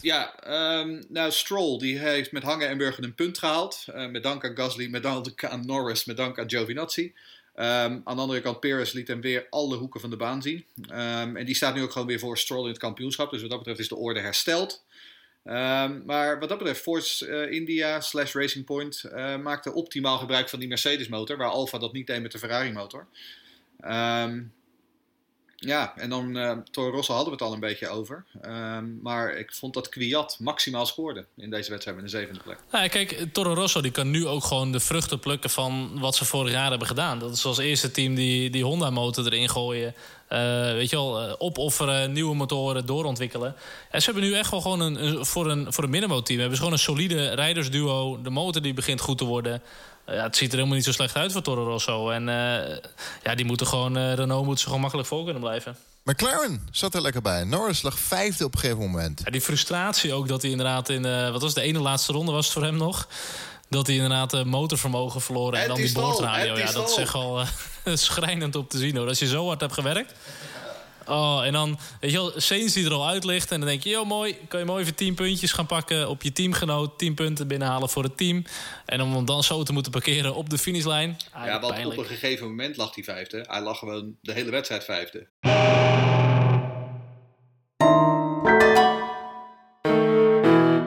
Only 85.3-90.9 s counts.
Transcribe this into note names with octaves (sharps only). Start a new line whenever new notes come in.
B2 G4 G#4 D#5
D#3 D4 E4 E5 A#5 C6
A3 F#4 A#5 G6 B6
D5 D#5 C6 A6
F#5 B5 C#6
D#3 A3 A4
B2 E3 E4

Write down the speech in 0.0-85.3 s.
Ja, um, nou Stroll die heeft met hangen en burger een punt gehaald. Uh, met dank aan Gasly, met dank aan Norris, met dank aan Giovinazzi. Um, aan de andere kant, Perez liet hem weer alle hoeken van de baan zien. Um, en die staat nu ook gewoon weer voor Stroll in het kampioenschap. Dus wat dat betreft is de orde hersteld. Um, maar wat dat betreft, Force uh, India slash Racing Point uh, maakte optimaal gebruik van die Mercedes motor. Waar Alfa dat niet deed met de Ferrari motor. Ja, en dan uh, Toro Rosso hadden we het al een beetje over. Um, maar ik vond dat Kwiat maximaal scoorde in deze wedstrijd met de zevende plek. Ja, kijk, Toro Rosso die kan nu ook gewoon de vruchten plukken van wat ze vorig jaar hebben gedaan. Dat is als eerste team die, die Honda-motor erin gooien. Uh, weet je wel, uh, opofferen, nieuwe motoren doorontwikkelen. En ze hebben nu echt wel gewoon een, een voor een, voor een middenmootteam... hebben ze gewoon een solide rijdersduo. De motor die begint goed te worden. Uh, ja, het ziet er helemaal niet zo slecht uit voor Toro Rosso. En ja, die moeten gewoon, Renault moet ze gewoon makkelijk voor kunnen blijven. McLaren zat er lekker bij. Norris lag vijfde op een gegeven moment. Ja, die frustratie ook dat hij inderdaad in... wat was de ene laatste ronde was het voor hem nog dat hij inderdaad uh, motorvermogen verloren. En dan die boordradio. Ja, dat is echt al uh, schrijnend op te zien hoor. Als je zo hard hebt gewerkt. Oh, en dan, weet je wel, Sainz die er al uit ligt. En dan denk je, joh, mooi. Kan je mooi even 10 puntjes gaan pakken op je teamgenoot. 10 punten binnenhalen voor het team. En om hem dan zo te moeten parkeren op de finishlijn. Ah, Ja, want op een gegeven moment lag hij vijfde. Hij lag gewoon de hele wedstrijd vijfde.